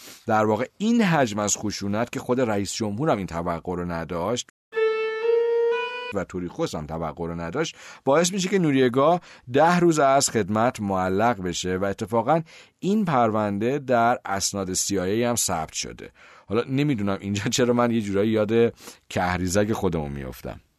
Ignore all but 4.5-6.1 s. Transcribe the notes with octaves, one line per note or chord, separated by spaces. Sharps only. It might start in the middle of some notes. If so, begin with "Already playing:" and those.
A4
A#4
B4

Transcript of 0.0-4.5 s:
در واقع این حجم از خشونت که خود رئیس جمهور هم این توقع رو نداشت